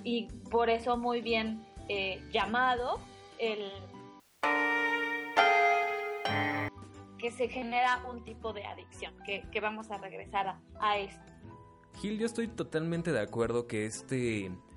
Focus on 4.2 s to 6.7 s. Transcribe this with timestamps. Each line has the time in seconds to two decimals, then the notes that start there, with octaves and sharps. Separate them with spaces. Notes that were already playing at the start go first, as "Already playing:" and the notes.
4.43 D3 A#4
5.37 G#4 A4 F5 G5
6.25 G#2 D3 G5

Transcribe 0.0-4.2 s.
Y por eso muy bien eh, llamado el